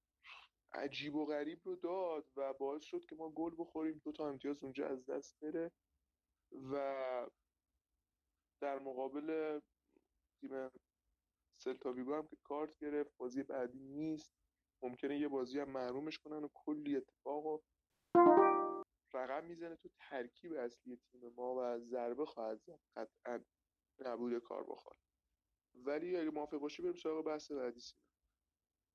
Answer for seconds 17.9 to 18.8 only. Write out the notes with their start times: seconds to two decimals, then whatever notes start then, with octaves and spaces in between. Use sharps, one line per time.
18.15 F4
18.26 D#4
18.37 G4